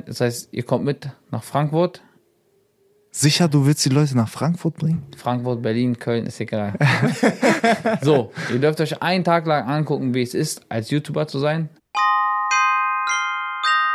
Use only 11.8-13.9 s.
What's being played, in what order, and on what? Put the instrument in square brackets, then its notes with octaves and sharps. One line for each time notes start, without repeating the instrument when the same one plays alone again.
[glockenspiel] G#5 C6 D#6 A#6
C6 D#6 G6 C7 D#7
F6 C7 G7
D#6 G6 A#6 F7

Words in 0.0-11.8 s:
Das heißt, ihr kommt mit nach Frankfurt. Sicher, du willst die Leute nach Frankfurt bringen? Frankfurt, Berlin, Köln, ist egal. so, ihr dürft euch einen Tag lang angucken, wie es ist, als YouTuber zu sein.